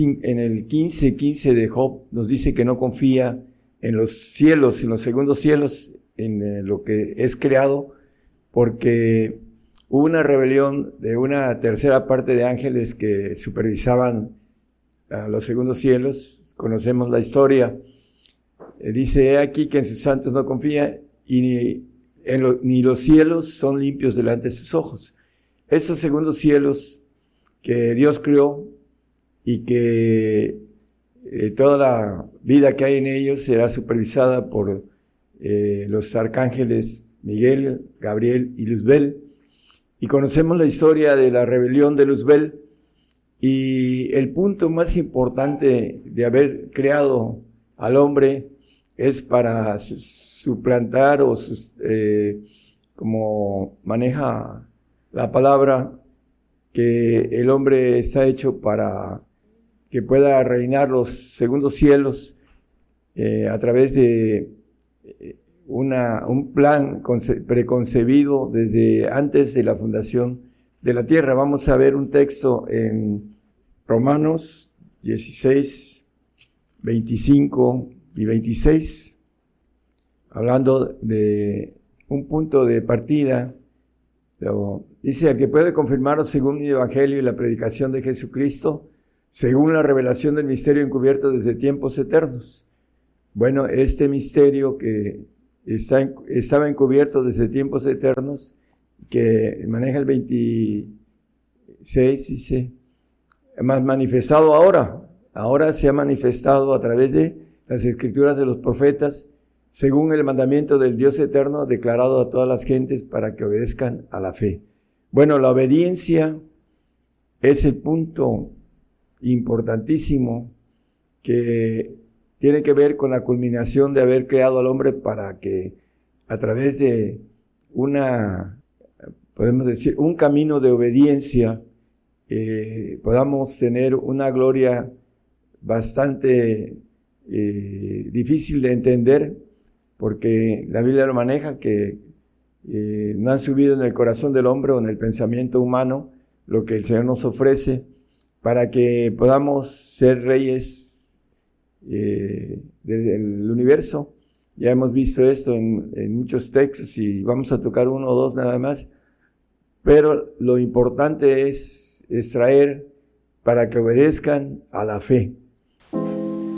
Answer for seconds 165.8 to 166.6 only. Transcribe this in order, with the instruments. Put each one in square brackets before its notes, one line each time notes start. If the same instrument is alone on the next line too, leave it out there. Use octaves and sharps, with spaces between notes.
[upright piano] E3 G#3 C4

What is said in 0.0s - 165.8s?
en el 15, 15 de Job nos dice que no confía en los cielos, en los segundos cielos, en eh, lo que es creado, porque hubo una rebelión de una tercera parte de ángeles que supervisaban a los segundos cielos. Conocemos la historia. Eh, dice aquí que en sus santos no confía y ni, ni los cielos son limpios delante de sus ojos. Esos segundos cielos que Dios creó y que eh, toda la vida que hay en ellos será supervisada por eh, los arcángeles Miguel, Gabriel y Luzbel, y conocemos la historia de la rebelión de Luzbel y el punto más importante de haber creado al hombre es para suplantar o eh, como maneja la palabra que el hombre está hecho para que pueda reinar los segundos cielos eh, a través de eh, una, un plan preconcebido desde antes de la fundación de la tierra. Vamos a ver un texto en Romanos 16, 25 y 26, hablando de un punto de partida. dice, al que puede confirmaros según mi evangelio y la predicación de Jesucristo, según la revelación del misterio encubierto desde tiempos eternos. Bueno, este misterio que está, estaba encubierto desde tiempos eternos, que maneja el 26, dice, más manifestado ahora. Ahora se ha manifestado a través de las escrituras de los profetas, según el mandamiento del Dios eterno declarado a todas las gentes para que obedezcan a la fe. Bueno, la obediencia es el punto importantísimo que tiene que ver con la culminación de haber creado al hombre para que a través de una, podemos decir, un camino de obediencia, eh, podamos tener una gloria bastante eh, difícil de entender, porque la Biblia lo maneja que eh, no han subido en el corazón del hombre o en el pensamiento humano lo que el Señor nos ofrece para que podamos ser reyes eh, del universo. Ya hemos visto esto en, en, muchos textos y vamos a tocar uno o dos nada más. Pero lo importante es extraer para que obedezcan a la fe.